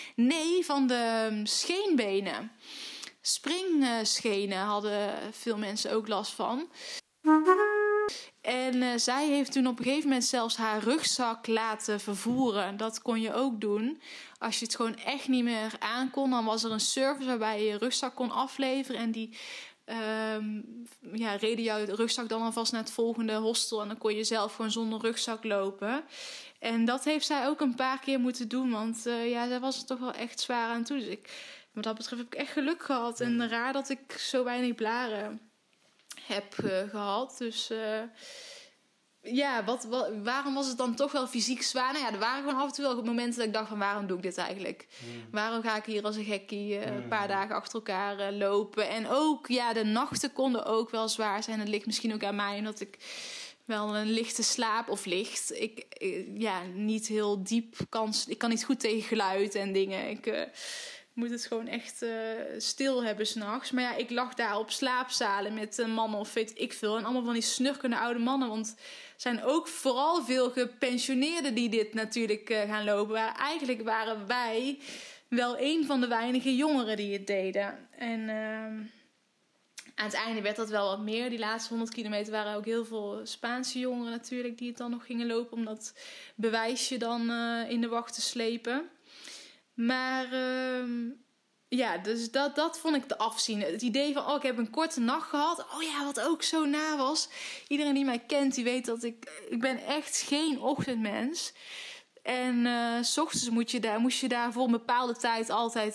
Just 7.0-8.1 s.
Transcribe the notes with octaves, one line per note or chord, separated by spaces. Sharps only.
D#4
F#4
G#4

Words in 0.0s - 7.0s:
Nee, van de um, scheenbenen. Springschenen hadden veel mensen ook last van.